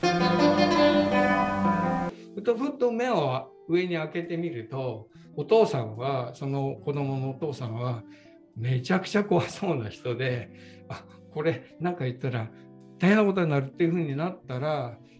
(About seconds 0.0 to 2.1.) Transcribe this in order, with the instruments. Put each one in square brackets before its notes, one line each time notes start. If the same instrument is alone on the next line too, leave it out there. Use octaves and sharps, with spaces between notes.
[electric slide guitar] F3 [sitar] F4
[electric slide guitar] G2 [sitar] B3
[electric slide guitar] G2 [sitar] D4
[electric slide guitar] G2 [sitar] F4
[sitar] E4
[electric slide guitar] G2 [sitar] D4
[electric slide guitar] G2
[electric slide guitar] G2 [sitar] B3
[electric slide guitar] G2
G2
F3
C4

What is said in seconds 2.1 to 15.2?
ふとふと目を上に開けてみるとお父さんはその子供のお父さんはめちゃくちゃ怖そうな人であこれ何か言ったら大変なことになるっていうふうになったら